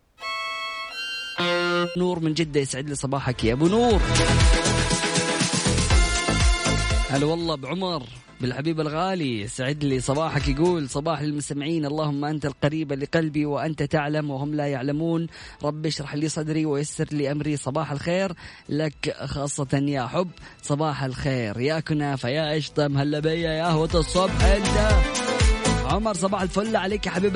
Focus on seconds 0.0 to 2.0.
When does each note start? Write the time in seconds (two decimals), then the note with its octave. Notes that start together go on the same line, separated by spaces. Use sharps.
0.20 E5 C#6
0.92 F6 G6
1.40 F3 C5 F6